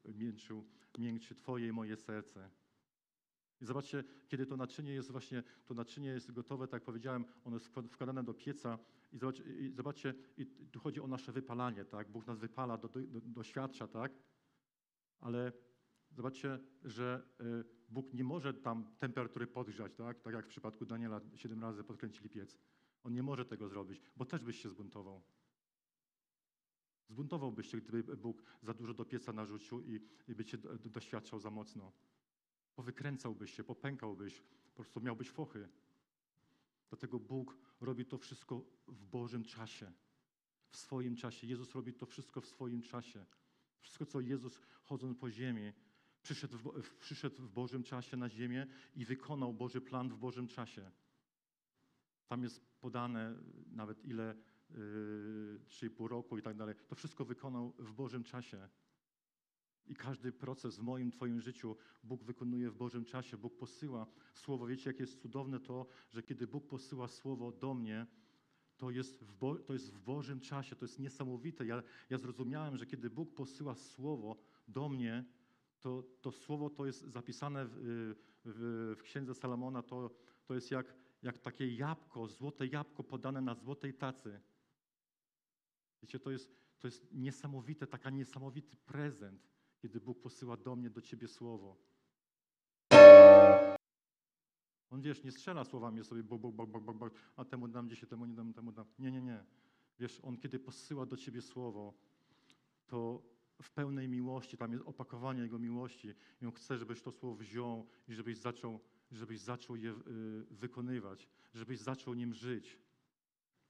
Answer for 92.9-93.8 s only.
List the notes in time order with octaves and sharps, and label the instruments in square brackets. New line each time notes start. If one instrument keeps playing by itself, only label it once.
[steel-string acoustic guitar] G2 G3 D#4 C#5 A5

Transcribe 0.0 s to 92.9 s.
miękczył, miękczy Twoje i moje serce. I zobaczcie, kiedy to naczynie jest właśnie, to naczynie jest gotowe, tak jak powiedziałem, ono jest wkładane do pieca i zobaczcie, i zobaczcie i tu chodzi o nasze wypalanie, tak? Bóg nas wypala, do, do, doświadcza, tak? Ale Zobaczcie, że y, Bóg nie może tam temperatury podgrzać, tak? tak jak w przypadku Daniela siedem razy podkręcili piec. On nie może tego zrobić, bo też byś się zbuntował. Zbuntowałbyś się, gdyby Bóg za dużo do pieca narzucił i, i by cię doświadczał za mocno. Powykręcałbyś się, popękałbyś, po prostu miałbyś fochy. Dlatego Bóg robi to wszystko w Bożym czasie, w swoim czasie. Jezus robi to wszystko w swoim czasie. Wszystko, co Jezus chodząc po ziemi, Przyszedł w, przyszedł w Bożym czasie na ziemię i wykonał Boży plan w Bożym czasie. Tam jest podane nawet ile, yy, 3,5 roku i tak dalej. To wszystko wykonał w Bożym czasie. I każdy proces w moim, Twoim życiu Bóg wykonuje w Bożym czasie. Bóg posyła słowo. Wiecie, jak jest cudowne to, że kiedy Bóg posyła słowo do mnie, to jest w, Bo to jest w Bożym czasie. To jest niesamowite. Ja, ja zrozumiałem, że kiedy Bóg posyła słowo do mnie, to, to słowo to jest zapisane w, w, w księdze Salomona, to, to jest jak, jak takie jabłko, złote jabłko podane na złotej tacy. Wiecie, to jest, to jest niesamowite, taka niesamowity prezent, kiedy Bóg posyła do mnie, do ciebie słowo.